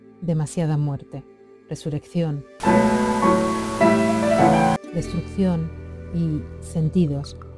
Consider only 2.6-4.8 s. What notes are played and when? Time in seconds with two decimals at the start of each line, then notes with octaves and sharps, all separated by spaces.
2.63 C#2 B2 F#3 A3 A5
3.22 A2 F#3 A3 C#6
3.80 A2 G3 E5
4.09 E5
4.23 D5
4.31 E5
4.38 D2 C#3 E3 A3 F#5
4.53 G5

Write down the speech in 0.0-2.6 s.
demasiada muerte, resurrección,